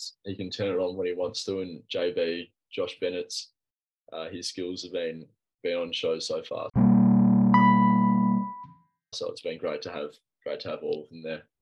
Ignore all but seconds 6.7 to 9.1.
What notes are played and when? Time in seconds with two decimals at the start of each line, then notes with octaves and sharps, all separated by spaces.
6.76 B2 G3 A#3
7.54 B5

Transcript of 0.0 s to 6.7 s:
he can turn it on when he wants to. And JB, Josh Bennett's uh, his skills have been been on show so far.